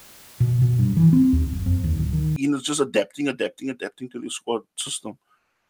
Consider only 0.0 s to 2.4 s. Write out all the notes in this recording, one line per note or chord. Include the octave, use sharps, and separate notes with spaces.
B2
B2
G2
E3
C4
D#2
F#1
F2
D#2
D1
D#3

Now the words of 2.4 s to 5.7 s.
in is just adapting, adapting, adapting to the squad system.